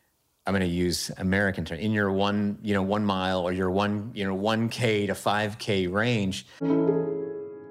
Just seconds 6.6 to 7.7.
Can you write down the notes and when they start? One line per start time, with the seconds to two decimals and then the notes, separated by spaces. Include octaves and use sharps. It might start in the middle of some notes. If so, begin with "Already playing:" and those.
Already playing: E3 A3 C#4 D#4 A4
6.70 E4
6.87 G#4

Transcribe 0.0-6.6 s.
I'm going to use American term in your one, you know, one mile or your one, you know, one k to five k range.